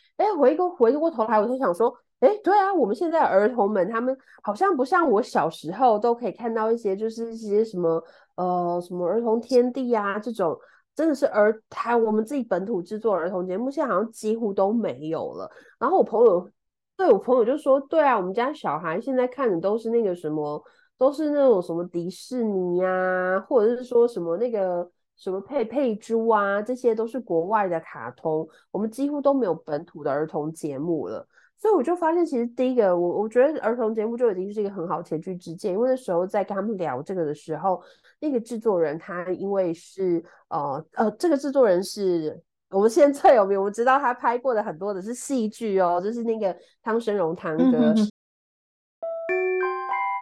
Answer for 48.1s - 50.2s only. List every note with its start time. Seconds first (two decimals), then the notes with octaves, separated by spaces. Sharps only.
49.03 E5
49.29 F#4 A6 D7
49.61 G5 C6 G6
49.89 G5 B5 C7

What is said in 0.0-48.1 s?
哎，回过回过头来，我就想说，哎，对啊，我们现在儿童们他们好像不像我小时候都可以看到一些，就是一些什么呃什么儿童天地啊这种，真的是儿台我们自己本土制作儿童节目，现在好像几乎都没有了。然后我朋友。对，我朋友就说，对啊，我们家小孩现在看的都是那个什么，都是那种什么迪士尼呀、啊，或者是说什么那个什么佩佩猪啊，这些都是国外的卡通，我们几乎都没有本土的儿童节目了。所以我就发现，其实第一个，我我觉得儿童节目就已经是一个很好前车之鉴，因为那时候在跟他们聊这个的时候，那个制作人他因为是呃呃，这个制作人是。我们现在最有名，我们知道他拍过的很多的是戏剧哦，就是那个汤生荣汤哥，